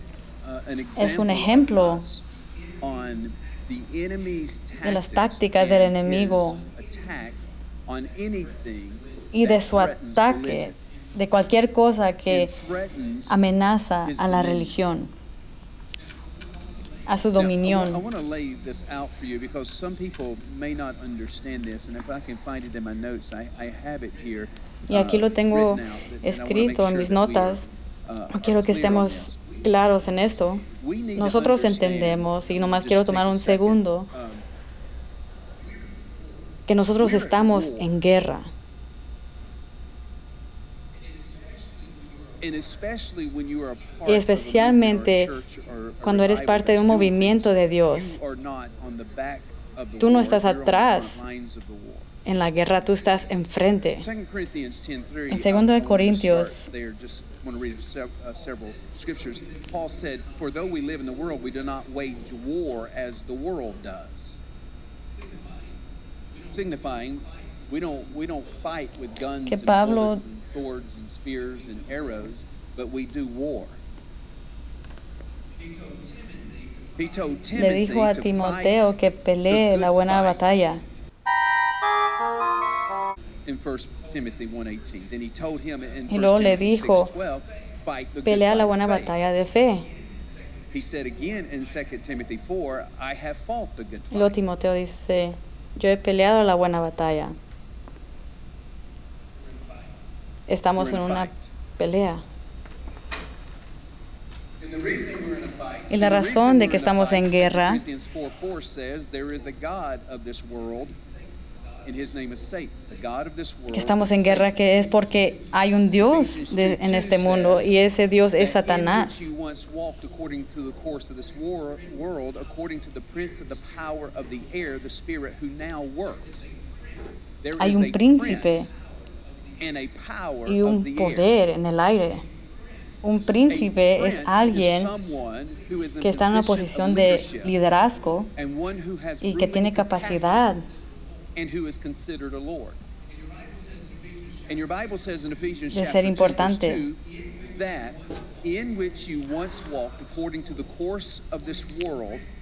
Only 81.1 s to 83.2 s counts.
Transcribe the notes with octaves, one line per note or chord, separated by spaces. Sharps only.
G5 A#5 B5
G#4 E5 D6
A#3
F4 D#6
E5 C#6
G3